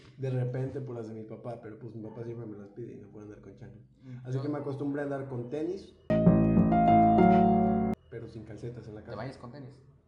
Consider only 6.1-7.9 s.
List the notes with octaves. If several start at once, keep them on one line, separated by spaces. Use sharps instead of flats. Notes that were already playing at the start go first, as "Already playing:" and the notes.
Already playing: A1 D#5
A1
A1
F5
A2 F5
F#3 F5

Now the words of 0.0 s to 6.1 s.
de repente por las de mi papá, pero pues mi papá siempre me las pide y no puedo andar con chanclas. Así Yo- que me acostumbré a andar con tenis,